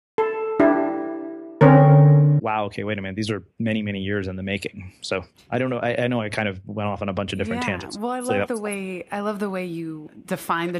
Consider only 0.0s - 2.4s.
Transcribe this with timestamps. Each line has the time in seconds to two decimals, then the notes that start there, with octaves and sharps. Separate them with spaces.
0.18 A4
0.60 D4 E4 G4
1.61 D3 C4 C#4 A#4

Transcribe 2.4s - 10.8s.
wow, okay, wait a minute, these are many, many years in the making. So I don't know. I, I know I kind of went off on a bunch of different yeah. tangents. Well, I love the way I love the way you define the